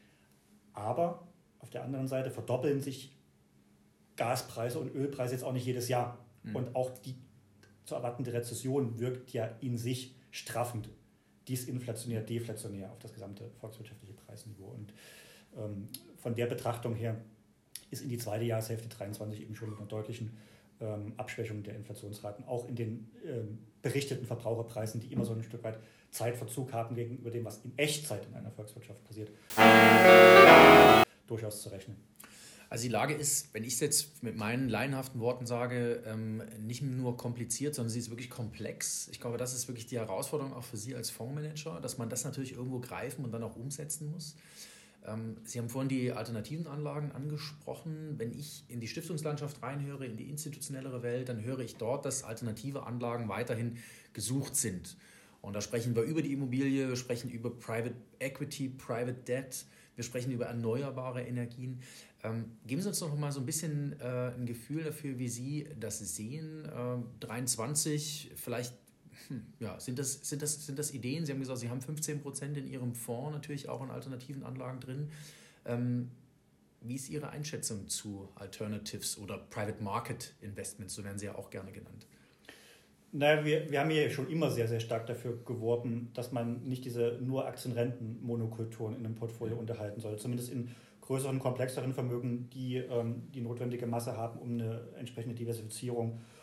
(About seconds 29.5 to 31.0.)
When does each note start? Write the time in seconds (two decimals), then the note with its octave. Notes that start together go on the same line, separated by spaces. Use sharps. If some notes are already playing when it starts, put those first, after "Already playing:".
29.57 A2 F#3 A#3
30.01 A2 F#3 A#3
30.36 G4
30.44 D#2 C#3 E3 G#3 B3 F#4
30.88 A2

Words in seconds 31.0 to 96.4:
durchaus zu rechnen. Also die Lage ist, wenn ich es jetzt mit meinen laienhaften Worten sage, ähm, nicht nur kompliziert, sondern sie ist wirklich komplex. Ich glaube, das ist wirklich die Herausforderung auch für Sie als Fondsmanager, dass man das natürlich irgendwo greifen und dann auch umsetzen muss. Ähm, sie haben vorhin die alternativen Anlagen angesprochen. Wenn ich in die Stiftungslandschaft reinhöre, in die institutionellere Welt, dann höre ich dort, dass alternative Anlagen weiterhin gesucht sind. Und da sprechen wir über die Immobilie, wir sprechen über Private Equity, Private Debt, wir sprechen über erneuerbare Energien. Ähm, geben Sie uns doch mal so ein bisschen äh, ein Gefühl dafür, wie Sie das sehen. Ähm, 23, vielleicht hm, ja, sind, das, sind, das, sind das Ideen? Sie haben gesagt, Sie haben 15 Prozent in Ihrem Fonds natürlich auch an alternativen Anlagen drin. Ähm, wie ist Ihre Einschätzung zu Alternatives oder Private Market Investments? So werden sie ja auch gerne genannt. Naja, wir, wir haben ja schon immer sehr, sehr stark dafür geworben, dass man nicht diese nur Aktienrenten-Monokulturen in einem Portfolio unterhalten soll. Zumindest in größeren, komplexeren Vermögen, die ähm, die notwendige Masse haben, um eine entsprechende Diversifizierung